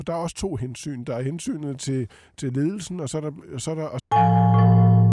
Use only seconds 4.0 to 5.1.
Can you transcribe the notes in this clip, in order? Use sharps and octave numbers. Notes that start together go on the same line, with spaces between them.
A2 F3 G#5
A2 F3